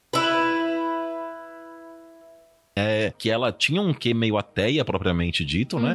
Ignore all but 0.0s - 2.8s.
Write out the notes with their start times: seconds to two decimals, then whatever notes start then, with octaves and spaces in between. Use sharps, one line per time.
0.13 E4 B4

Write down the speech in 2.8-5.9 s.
É que ela tinha um quê meio ateia, propriamente dito, né?